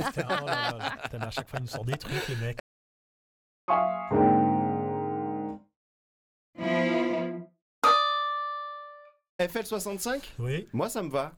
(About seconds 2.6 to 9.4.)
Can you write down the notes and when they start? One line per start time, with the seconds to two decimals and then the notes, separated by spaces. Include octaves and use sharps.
3.68 E5 F5 G#5 C6 C#6 D#6
4.11 G#2 D3 A#3 C4 G5
6.59 F3 B3 E4 F4
7.84 D5 D#6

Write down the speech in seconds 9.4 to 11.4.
FL 65 Oui. Moi ça me va.